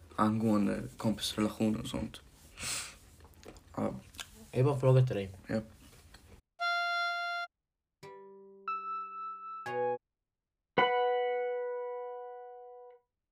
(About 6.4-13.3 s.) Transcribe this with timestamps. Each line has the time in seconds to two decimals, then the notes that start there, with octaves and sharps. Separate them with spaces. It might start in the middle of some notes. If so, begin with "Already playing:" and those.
6.60 F5
8.03 G3
8.68 E6
9.66 B2 C#5 G#5 A#5
10.78 B4 F#5 B5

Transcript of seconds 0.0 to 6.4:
Angående kompisrelationer och sånt. Ja, Jag har bara en fråga till dig. ja.